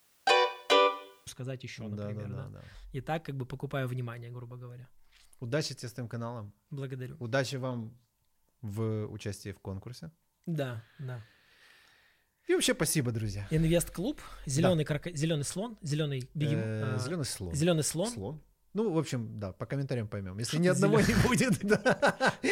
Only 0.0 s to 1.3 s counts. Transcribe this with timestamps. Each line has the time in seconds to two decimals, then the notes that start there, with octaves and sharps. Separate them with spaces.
0.27 F#4 B4 D5 G5
0.70 D4 G4 B4